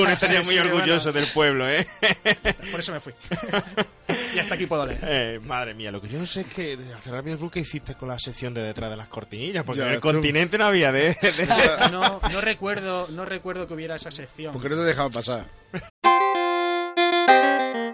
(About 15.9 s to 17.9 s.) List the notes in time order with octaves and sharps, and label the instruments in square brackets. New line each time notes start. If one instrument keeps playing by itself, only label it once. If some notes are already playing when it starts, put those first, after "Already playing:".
[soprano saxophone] F4 [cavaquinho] C5 G5 C6
[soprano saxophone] G4
F4
F4
F4
[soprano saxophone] C4 [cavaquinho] G4 C5 D#5 G5
[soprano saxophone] C#4
C4
A#3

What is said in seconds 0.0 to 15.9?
No estaría Sí, muy sí, orgulloso bueno. del pueblo, ¿eh? Por eso me fui. y hasta aquí puedo leer. Eh, Madre mía, lo que yo no sé es que al cerrar el videoclub, ¿qué hiciste con la sección de detrás de las cortinillas? Porque Ya, en el tú- continente no había de... de- No, no recuerdo, no recuerdo que hubiera esa sección. ¿Por qué no te dejaban pasar?